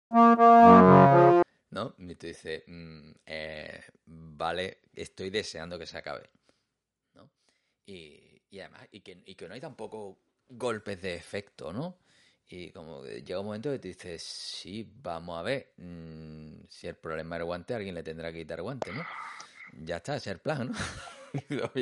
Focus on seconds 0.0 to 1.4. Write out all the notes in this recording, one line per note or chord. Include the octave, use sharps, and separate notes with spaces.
A#3
A#3
F#2
C#3
F3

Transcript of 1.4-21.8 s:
¿No? Y tú dices, mm, eh, vale, estoy deseando que se acabe, ¿no? Y, además, y que, y que no hay tampoco golpes de efecto, ¿no? Y como llega un momento que te dices, sí, vamos a ver, mm, si el problema el guante, alguien le tendrá que quitar guante, ¿no? Ya está, ese es el plan, ¿no?